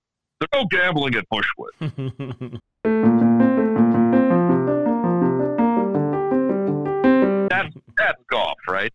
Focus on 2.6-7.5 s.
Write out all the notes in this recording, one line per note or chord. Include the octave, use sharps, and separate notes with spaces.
A3
A#2
A#2
C4
A3
A#2
A#2
C4
F3
C3
D4
A#3
F3
C3
D4
A#3
G3
D3
G4
C4
G3
D3
G4
C4
G3